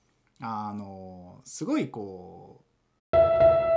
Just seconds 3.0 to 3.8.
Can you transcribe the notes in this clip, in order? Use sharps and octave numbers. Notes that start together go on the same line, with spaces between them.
E5
E5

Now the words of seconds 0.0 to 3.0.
あのすごいこう